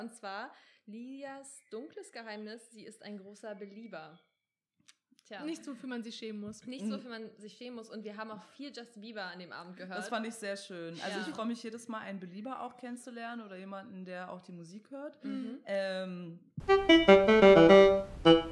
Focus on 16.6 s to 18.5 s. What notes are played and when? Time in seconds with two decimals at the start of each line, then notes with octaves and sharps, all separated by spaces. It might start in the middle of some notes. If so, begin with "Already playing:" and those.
16.69 G4
16.89 E4
17.08 G3
17.28 A3
17.42 G3
17.55 E3
17.69 G3
18.26 E3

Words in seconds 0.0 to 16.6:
Und zwar Lias dunkles Geheimnis, sie ist ein großer Belieber. Tja. Nicht so, für man sich schämen muss. Nicht so, für man sich schämen muss. Und wir haben auch viel Justin Bieber an dem Abend gehört. Das fand ich sehr schön. Also Ja. ich freue mich jedes Mal, einen Belieber auch kennenzulernen oder jemanden, der auch die Musik hört. Mhm. Ähm,